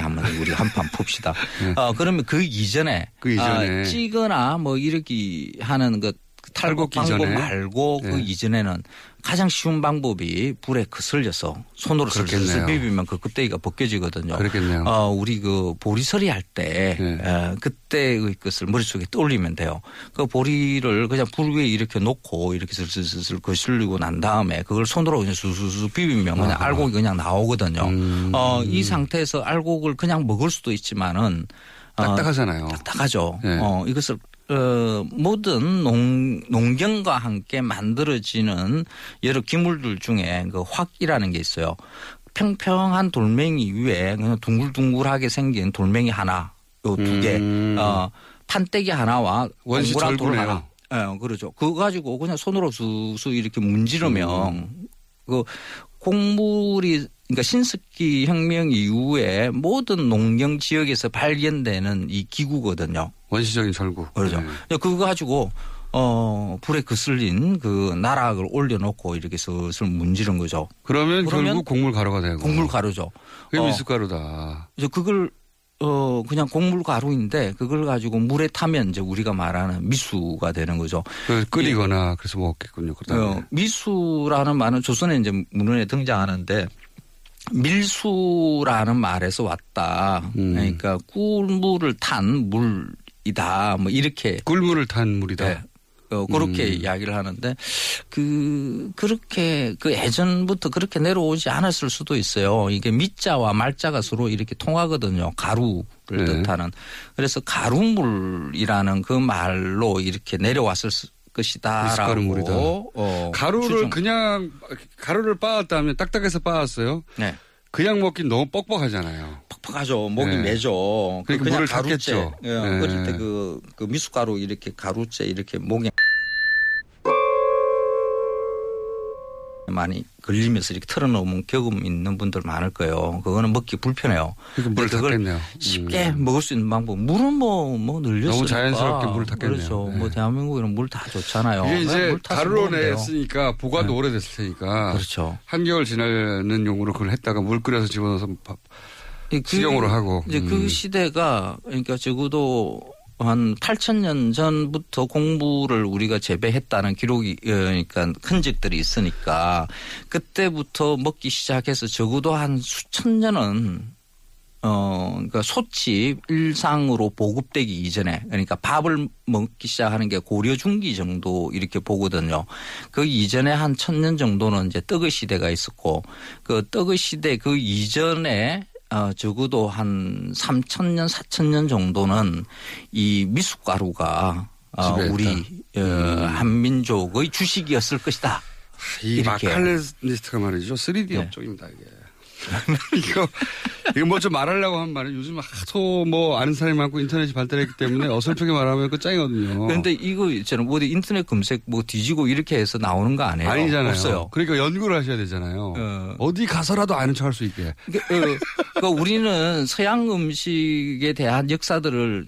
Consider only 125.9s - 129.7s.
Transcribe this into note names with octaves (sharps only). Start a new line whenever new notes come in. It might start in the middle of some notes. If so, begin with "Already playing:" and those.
A6
A4 C5 C#5 D6